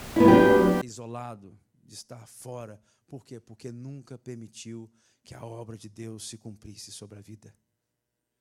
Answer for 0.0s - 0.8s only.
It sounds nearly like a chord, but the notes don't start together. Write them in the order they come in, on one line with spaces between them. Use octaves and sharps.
E4 B3 F#3 G4 D4